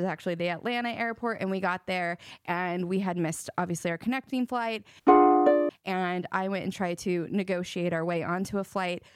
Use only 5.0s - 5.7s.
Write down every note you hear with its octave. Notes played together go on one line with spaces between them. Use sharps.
D4 F4 G#4 F#5
D5